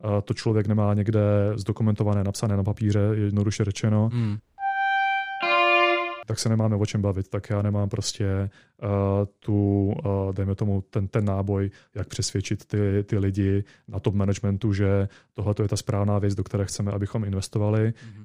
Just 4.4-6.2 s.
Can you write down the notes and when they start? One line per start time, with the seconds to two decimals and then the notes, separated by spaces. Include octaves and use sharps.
4.60 G5
5.43 F4 D5